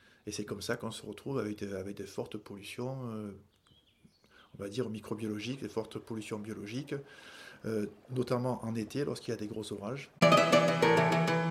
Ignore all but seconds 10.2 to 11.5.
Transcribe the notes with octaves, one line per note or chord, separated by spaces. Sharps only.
E3 D5
D#5
E3 E5
E3 D5
E3
A2 A#4
E3
E3
E3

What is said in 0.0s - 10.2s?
Et c'est comme ça qu'on se retrouve avec des, avec fortes pollutions, euh, on va dire microbiologiques, des fortes pollutions biologiques, notamment en été lorsqu'il y a des gros orages.